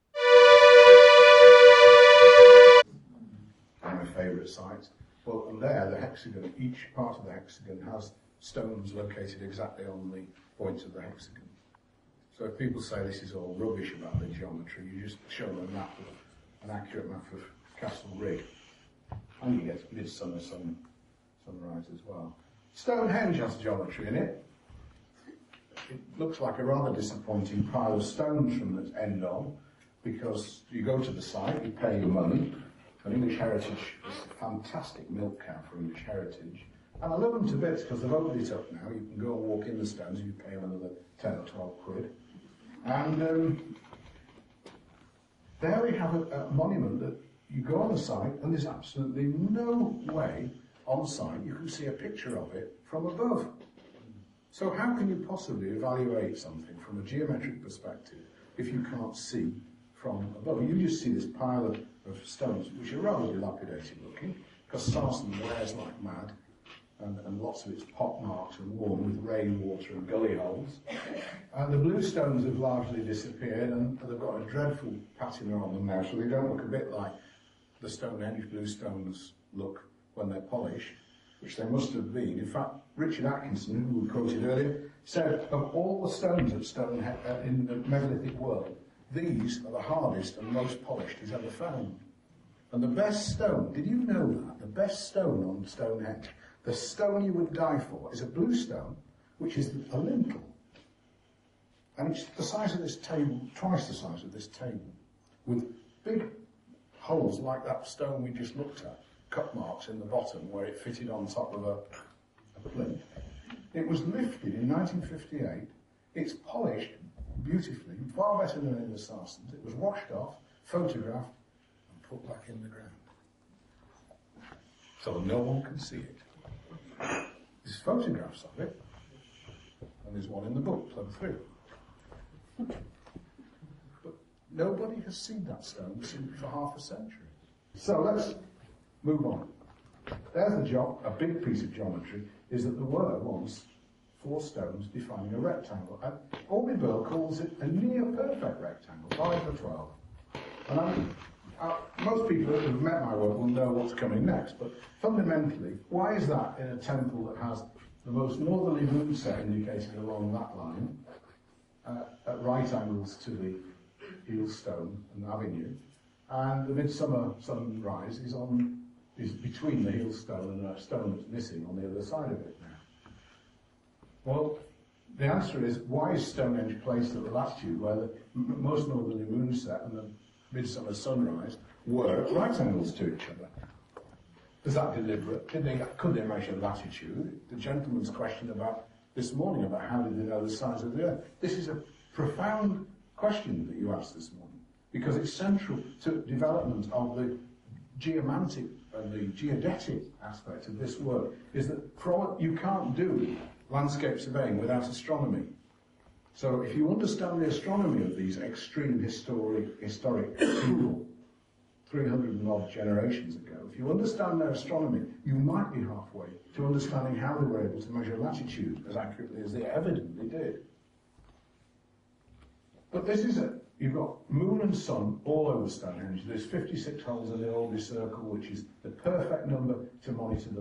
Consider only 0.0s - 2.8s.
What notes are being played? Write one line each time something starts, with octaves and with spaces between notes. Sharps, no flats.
B4 D5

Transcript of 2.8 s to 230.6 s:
my favourite sites. Well, and there, the hexagon, each part of the hexagon has stones located exactly on the points of the hexagon. So if people say this is all rubbish about the geometry, you just show them a map, of, an accurate map of Castle Rigg, and you get Midsummer Sun, Sunrise as well. Stonehenge has geometry in it. It looks like a rather disappointing pile of stones from the end on, because you go to the site, you pay your money, and English Heritage It's a fantastic milk cow for English Heritage. And I love them to bits because they've opened it up now. You can go and walk in the stones if you pay them another 10 or 12 quid. And um, there we have a, a monument that you go on the site and there's absolutely no way on site you can see a picture of it from above. So how can you possibly evaluate something from a geometric perspective if you can't see from above? You just see this pile of, of stones, which are rather dilapidated looking, because Sarsen wears like mad, and, and lots of it's pockmarked are worn with rainwater and gully holes. And the blue stones have largely disappeared, and they've got a dreadful patina on them now, so they don't look a bit like the Stonehenge blue stones look when they're polished, which they must have been. In fact, Richard Atkinson, who we quoted earlier, said of all the stones at Stonehenge uh, in the megalithic world, these are the hardest and most polished he's ever found. And the best stone, did you know that? The best stone on Stonehenge, the stone you would die for, is a blue stone, which is a lintel. And it's the size of this table, twice the size of this table, with big holes like that stone we just looked at, cut marks in the bottom where it fitted on top of a, a plinth. It was lifted in 1958. It's polished beautifully, far better than in the Sarsens. It was washed off, photographed, and put back in the ground. So no one can see it. There's photographs of it, and there's one in the book, plug through. But nobody has seen that stone for half a century. So let's move on. There's a job, a big piece of geometry, is that there were once four stones defining a rectangle. And Orby calls it a near perfect rectangle, 5 to 12. And I'm, uh, most people who have met my work will know what's coming next, but fundamentally, why is that in a temple that has the most northerly moon set indicated along that line, uh, at right angles to the heel stone and avenue, and the midsummer sunrise is on is between the heel stone and a stone that's missing on the other side of it now. Well, the answer is why is Stonehenge placed at the latitude where the most northerly moonset and the midsummer sunrise were at right angles to each other? Is that deliberate? Did they, could they measure latitude? The gentleman's question about this morning about how did they know the size of the Earth? This is a profound question that you asked this morning because it's central to development of the geomantic and the geodetic aspect of this work is that you can't do landscape surveying without astronomy. So if you understand the astronomy of these extreme historic, historic people, 300 and odd generations ago, if you understand their astronomy, you might be halfway to understanding how they were able to measure latitude as accurately as they evidently did. But this is it. You've got moon and sun all over Stonehenge. There's 56 holes in the Alderney Circle, which is the perfect number to monitor the